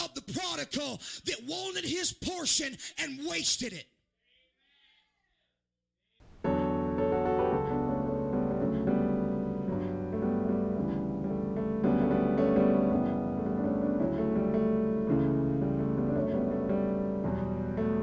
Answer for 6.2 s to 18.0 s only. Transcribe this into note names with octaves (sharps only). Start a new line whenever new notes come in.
E2 D3 F#3 A4 C#5
A4 C#5
F#4 A4
F#4 A4
G4 B4
C#2 C#3 F#3 F#4 A4
B3 D4
A3 C#4
A3 C#4
G3 B3
G3
D2 C#3 F#3 A3
G3 B3
G2 F#3
A3
G3 B3
A3
G3 B3
D2 C#3 E3
G3
A3
A3
D2 C#3 F#3 G3 B3
A3
G3 B3
A3 C#4
G3 B3
A3
F#2 C#3 E3 G3 B3
A3
G3 B3
D4
A3 C#4
B3 D4
D2 C#3 F#3 C#4 E4
A3
G3
A3
C#2 C#3 E3
G3
A3
G3 B3
D4
F#2 D3 F#3 A3 C#4
G3 B3
A3
G3
E2 B2 F#3
A3